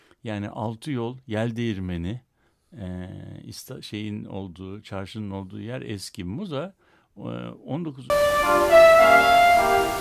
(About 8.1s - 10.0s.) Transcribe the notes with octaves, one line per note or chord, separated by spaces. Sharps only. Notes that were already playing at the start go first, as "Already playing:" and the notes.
Already playing: D5
G3 D4 F4
E5
G3 A#3 C#4 F5
A#3 E4 G4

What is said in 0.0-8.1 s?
yani altı yol, yel değirmeni, e, ista- şeyin olduğu, çarşının olduğu yer eski. Moda e, 19.